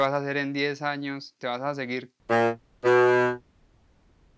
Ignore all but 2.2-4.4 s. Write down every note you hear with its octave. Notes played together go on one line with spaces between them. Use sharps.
A#2
B2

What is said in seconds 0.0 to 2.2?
vas a hacer en 10 años? ¿Te vas a seguir